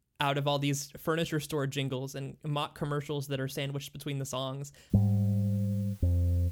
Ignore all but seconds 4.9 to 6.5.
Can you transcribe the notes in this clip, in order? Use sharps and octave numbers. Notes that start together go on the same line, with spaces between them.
G#2 G3
F2